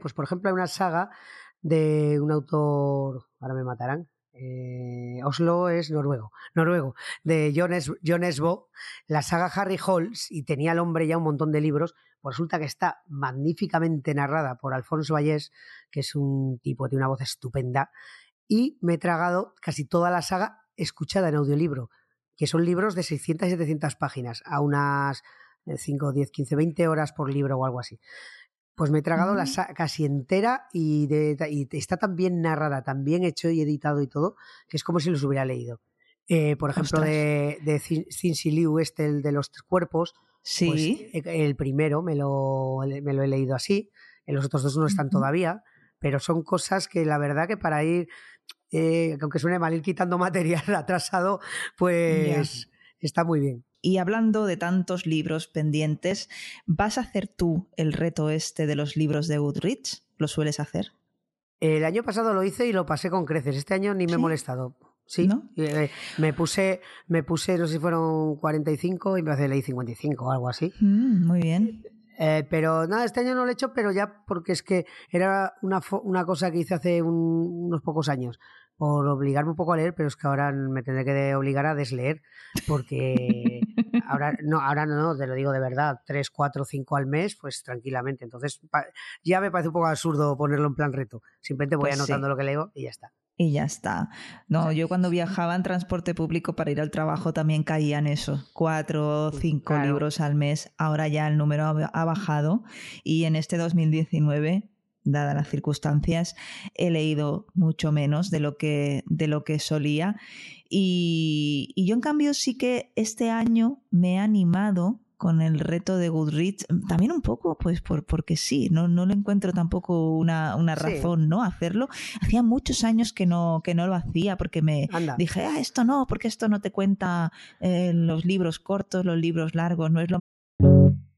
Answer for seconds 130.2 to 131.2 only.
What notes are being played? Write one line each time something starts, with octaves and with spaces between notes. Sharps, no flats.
F#2 C#3 F#3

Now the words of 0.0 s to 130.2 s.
Pues por ejemplo hay una saga de un autor, ahora me matarán, eh, Oslo es noruego, noruego, de John, Esbo, la saga Harry Holmes, y tenía el hombre ya un montón de libros, pues resulta que está magníficamente narrada por Alfonso Vallés, que es un tipo tiene una voz estupenda, y me he tragado casi toda la saga escuchada en audiolibro, que son libros de 600 y 700 páginas, a unas 5, 10, 15, 20 horas por libro o algo así. Pues me he tragado la casi entera y, está tan bien narrada, tan bien hecho y editado y todo, que es como si los hubiera leído. Eh, por ejemplo, de, de Cincy Liu, este, el de los tres cuerpos. Sí. Pues, el primero me lo, me lo he leído así. Los otros dos no están todavía. Pero son cosas que la verdad que para ir, eh, aunque suene mal, ir quitando material atrasado, pues está muy bien. Y hablando de tantos libros pendientes, ¿vas a hacer tú el reto este de los libros de Goodreads? ¿Lo sueles hacer? El año pasado lo hice y lo pasé con creces. Este año ni me he molestado. Sí, eh, me puse, me puse, no sé si fueron 45 y me hace leí 55 o algo así. Mm, muy bien. Eh, pero nada, este año no lo he hecho, pero ya porque es que era una, una cosa que hice hace unos pocos años por obligarme un poco a leer, pero es que ahora me tendré que obligar a desleer, porque ahora no, ahora no, te lo digo de verdad, tres, cuatro, cinco al mes, pues tranquilamente. Entonces ya me parece un poco absurdo ponerlo en plan reto. Simplemente voy pues anotando lo que leo y ya está. Y ya está. No, yo cuando viajaba en transporte público para ir al trabajo también caían eso, cuatro o cinco libros al mes. Ahora ya el número ha bajado y en este 2019 dadas las circunstancias, he leído mucho menos de lo que, de lo que solía. Y, y yo, en cambio, sí que este año me he animado con el reto de Goodreads, también un poco, pues por, porque sí, no, no le encuentro tampoco una, una razón, ¿no? Hacerlo. Hacía muchos años que no, que no lo hacía, porque me dije, ah, esto no, porque esto no te cuenta eh, los libros cortos, los libros largos, no es lo